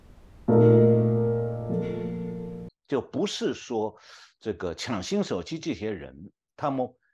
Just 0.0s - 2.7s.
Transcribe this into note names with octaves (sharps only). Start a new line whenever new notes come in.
A#2 A3 D#4 A#4
F3 A#3 F4 A4